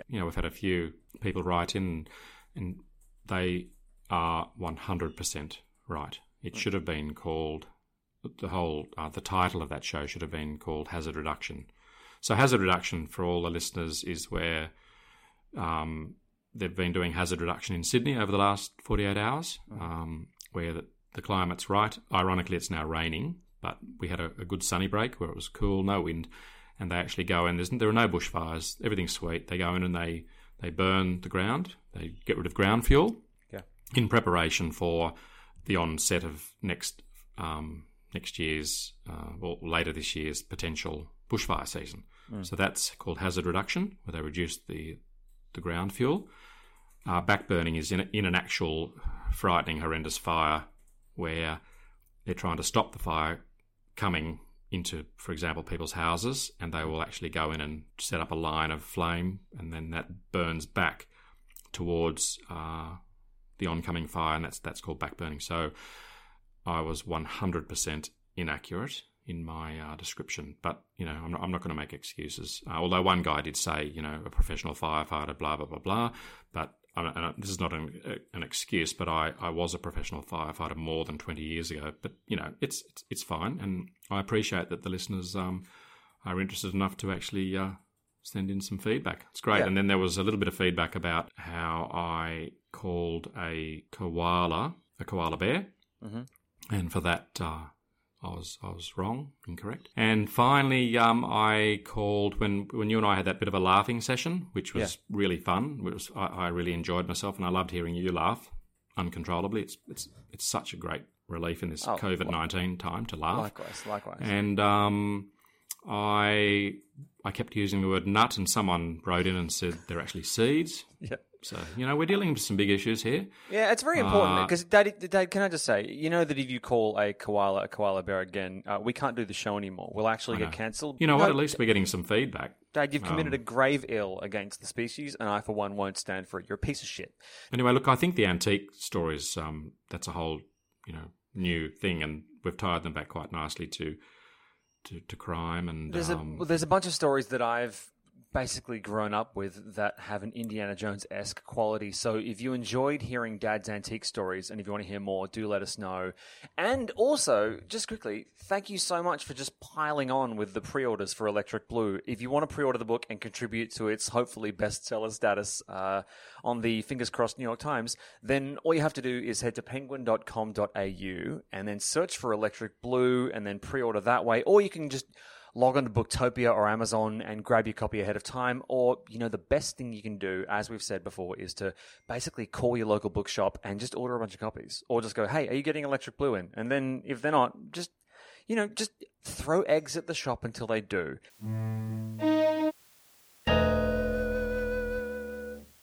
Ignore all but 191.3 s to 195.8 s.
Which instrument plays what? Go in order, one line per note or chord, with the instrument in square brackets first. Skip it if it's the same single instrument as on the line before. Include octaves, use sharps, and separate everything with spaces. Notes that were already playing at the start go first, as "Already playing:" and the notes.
[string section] A2
D#4
[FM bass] E1 [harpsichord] D2 [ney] B4 [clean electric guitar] D#5 G#5 A#5